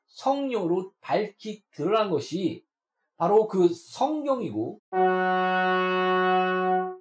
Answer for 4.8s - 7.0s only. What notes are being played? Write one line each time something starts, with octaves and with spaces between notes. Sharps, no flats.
F#3 F#4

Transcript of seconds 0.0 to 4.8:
성령으로 밝히 드러난 것이 바로 그 성경이고